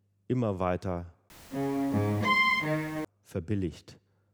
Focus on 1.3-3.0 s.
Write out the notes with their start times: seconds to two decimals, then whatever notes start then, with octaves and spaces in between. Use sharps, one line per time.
1.52 C#3
1.94 G#2
2.26 C6
2.65 D#3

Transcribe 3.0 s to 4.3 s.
verbilligt